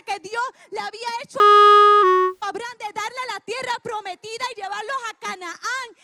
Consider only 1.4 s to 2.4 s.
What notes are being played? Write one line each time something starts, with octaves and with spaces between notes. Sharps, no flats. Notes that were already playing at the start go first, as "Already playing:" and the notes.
Already playing: G#4
F#4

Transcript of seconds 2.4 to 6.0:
a Abraham de darle la tierra prometida y llevarlos a Canaán.